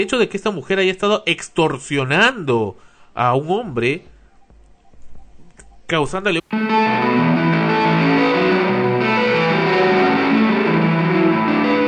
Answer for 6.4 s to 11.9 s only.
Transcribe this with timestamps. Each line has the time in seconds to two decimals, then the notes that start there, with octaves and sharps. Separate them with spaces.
6.53 A3
6.69 A4
6.86 B2
7.02 B3
7.18 E3
7.36 E3
7.52 A3
7.69 A4
7.85 E3
8.01 C#4
8.18 B4
8.34 F#3
8.51 G3
8.68 B2
8.84 B2
9.01 A3
9.17 B4
9.33 E3
9.49 G3
9.67 F#4
9.83 A2
9.99 C#4
10.17 A3
10.33 A3
10.49 G3
10.66 E3
10.82 E3
10.98 F#3
11.15 E4
11.32 A2
11.48 D4
11.64 B4